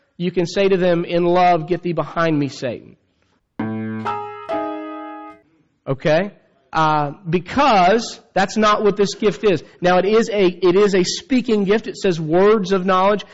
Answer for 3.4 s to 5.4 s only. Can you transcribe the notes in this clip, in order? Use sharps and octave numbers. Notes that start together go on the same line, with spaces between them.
A2
G#4 A#5 E6
D#4 G#4 E5